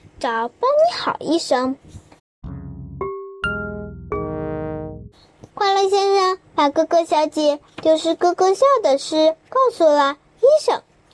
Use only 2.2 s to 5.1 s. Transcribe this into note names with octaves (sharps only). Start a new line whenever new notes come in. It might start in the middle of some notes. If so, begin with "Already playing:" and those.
C2 F2 C#3
G4
B1 E2 G#3 F6
B1 E2 G#2 D#3 G#4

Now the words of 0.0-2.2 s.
找邦尼好医生。